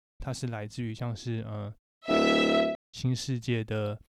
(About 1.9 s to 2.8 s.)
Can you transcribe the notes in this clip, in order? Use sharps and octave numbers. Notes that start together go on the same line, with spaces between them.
D1 E5